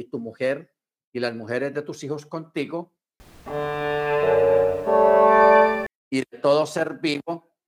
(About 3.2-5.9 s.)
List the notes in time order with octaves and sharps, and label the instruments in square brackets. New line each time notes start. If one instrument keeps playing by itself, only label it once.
[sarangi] D3
[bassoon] F#2
[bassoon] G3 [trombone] A3 [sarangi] C#5
[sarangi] D5